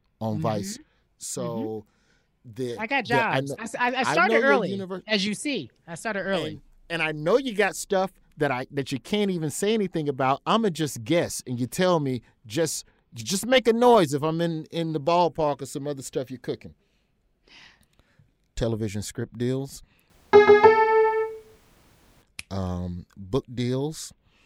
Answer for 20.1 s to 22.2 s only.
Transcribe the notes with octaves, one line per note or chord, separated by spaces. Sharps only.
G#4
G#4
A4